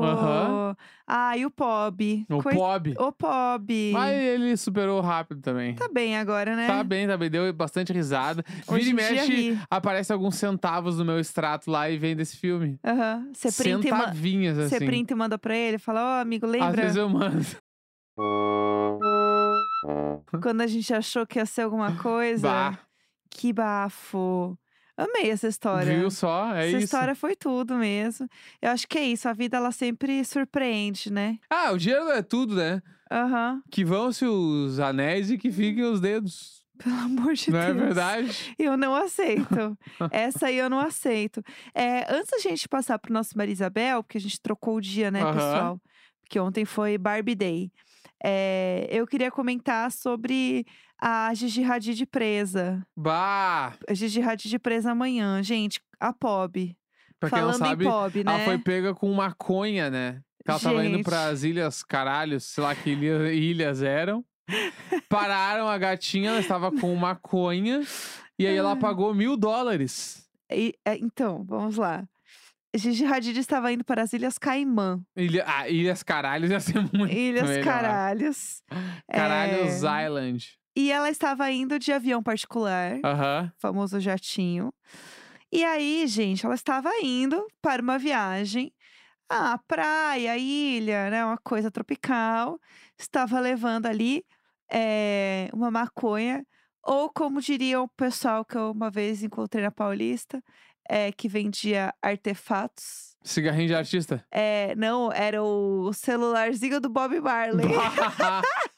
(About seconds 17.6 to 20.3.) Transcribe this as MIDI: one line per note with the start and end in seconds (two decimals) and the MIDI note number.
18.19 18.95 44
18.19 18.87 85
19.01 19.58 56
19.01 19.81 88
19.84 20.12 38